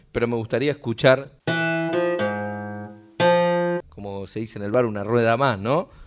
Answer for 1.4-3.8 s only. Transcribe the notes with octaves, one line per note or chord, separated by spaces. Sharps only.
E3
F3
G#2
F3